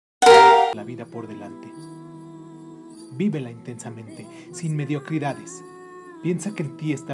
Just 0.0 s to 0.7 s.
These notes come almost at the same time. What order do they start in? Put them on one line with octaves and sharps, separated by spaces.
F#5 A#4 G4 F5